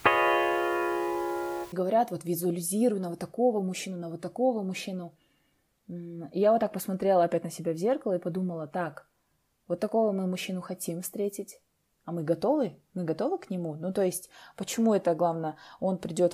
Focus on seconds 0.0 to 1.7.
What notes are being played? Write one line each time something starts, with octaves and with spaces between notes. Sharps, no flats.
F4 G#4 B4 C#5 D#5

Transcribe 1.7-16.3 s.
говорят, вот визуализируй на вот такого мужчину, на вот такого мужчину. И я вот так посмотрела опять на себя в зеркало и подумала, так, вот такого мы мужчину хотим встретить, а мы готовы? Мы готовы к нему? Ну, то есть, почему это главное? Он придет